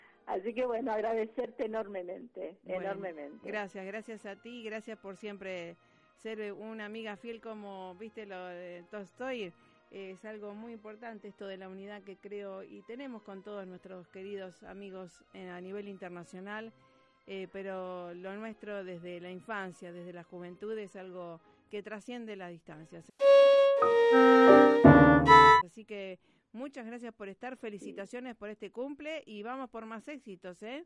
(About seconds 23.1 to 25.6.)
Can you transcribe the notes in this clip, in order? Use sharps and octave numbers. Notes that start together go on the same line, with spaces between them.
C#5
A#4 D#6
C4
D4 G4 D5
D#2 C#3 B3 D4
A4 B5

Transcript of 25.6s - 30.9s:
Así que muchas gracias por estar, felicitaciones por este cumple y vamos por más éxitos, ¿eh?